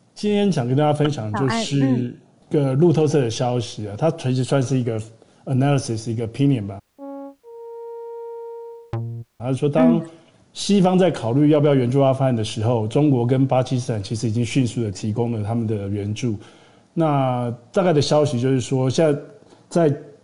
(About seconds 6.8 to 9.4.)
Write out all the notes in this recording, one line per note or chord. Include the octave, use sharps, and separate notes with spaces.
C#4
A#4
A#2